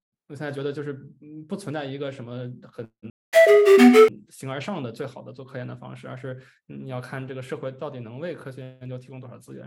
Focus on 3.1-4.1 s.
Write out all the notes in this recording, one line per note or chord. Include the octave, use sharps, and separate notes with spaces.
E5
G#4
G4
B3
A4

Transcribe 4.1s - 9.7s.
形而上的最好的做科研的方式，而是你要看这个社会到底能为科学研究提供多少资源。